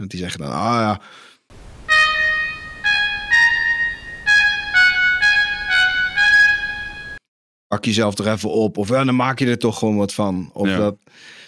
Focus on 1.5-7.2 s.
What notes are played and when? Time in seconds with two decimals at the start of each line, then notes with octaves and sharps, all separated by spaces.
1.90 D#5
2.85 G#5
3.32 A#5
4.27 G#5
4.74 F#5
5.22 G#5
5.70 F#5
6.17 G#5